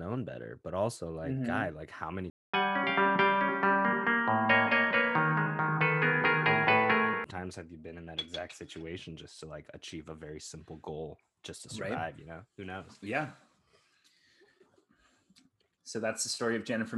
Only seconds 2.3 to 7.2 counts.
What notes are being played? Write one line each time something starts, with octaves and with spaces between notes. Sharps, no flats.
G3 F#5 G#5
C#4
F5 G5
G3
G3 F5 G5
C#4
G3
A#3
A#3
A2
A#3 C#5 D#5
A#3 C#5 D#5
A#3 B4 C#5
D#3
G#3
D#3
D#3 A4 B4
B3 G#4 A#4
D#3 G#4 A#4
A2 G#4 A#4
A2 A4 B4
A3 G#4 A#4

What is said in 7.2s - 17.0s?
times have you been in that exact situation just to like achieve a very simple goal just to Right. survive, you know? Who knows? Yeah. So that's the story of Jennifer